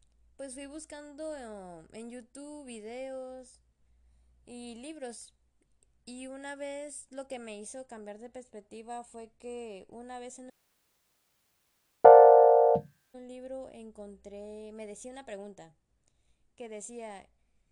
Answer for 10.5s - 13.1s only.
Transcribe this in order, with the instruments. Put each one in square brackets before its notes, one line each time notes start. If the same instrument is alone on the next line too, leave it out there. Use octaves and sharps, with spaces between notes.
[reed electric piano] A#4 C5 D5 F5 F#5 A5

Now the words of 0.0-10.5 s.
Pues fui buscando en YouTube videos y libros y una vez lo que me hizo cambiar de perspectiva fue que una vez en